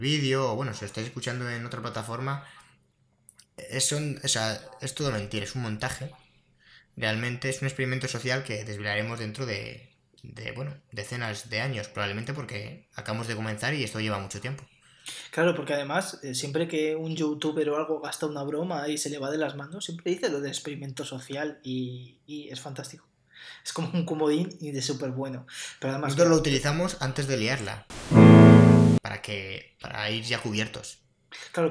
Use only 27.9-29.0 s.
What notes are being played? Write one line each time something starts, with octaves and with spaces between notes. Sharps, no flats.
E2 A2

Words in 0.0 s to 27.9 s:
vídeo, o bueno, si lo estáis escuchando en otra plataforma, es, son- o sea, es todo mentira, es un montaje. Realmente es un experimento social que desvelaremos dentro de, de, bueno, decenas de años, probablemente porque acabamos de comenzar y esto lleva mucho tiempo. Claro, porque además, eh, siempre que un youtuber o algo gasta una broma y se le va de las manos, siempre dice lo de experimento social y, y es fantástico. Es como un comodín y de súper bueno. Pero además, Nosotros lo utilizamos antes de liarla,